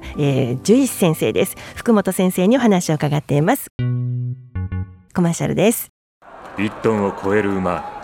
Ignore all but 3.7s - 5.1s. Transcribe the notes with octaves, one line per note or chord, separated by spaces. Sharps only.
B2
F#2
F#2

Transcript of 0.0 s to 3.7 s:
えー、獣医師先生です。福本先生にお話を伺っています。